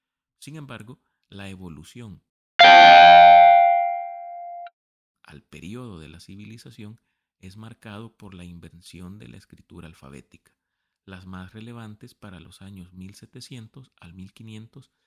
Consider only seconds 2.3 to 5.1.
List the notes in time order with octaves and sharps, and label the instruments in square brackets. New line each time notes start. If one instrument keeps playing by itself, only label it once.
[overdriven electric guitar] F5 G5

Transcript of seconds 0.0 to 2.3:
Sin embargo, la evolución